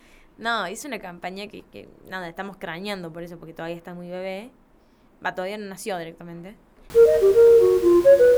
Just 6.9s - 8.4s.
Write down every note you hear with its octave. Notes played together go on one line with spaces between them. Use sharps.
A#4
D#5
G4
A#4
F#4
F4
C#5
B4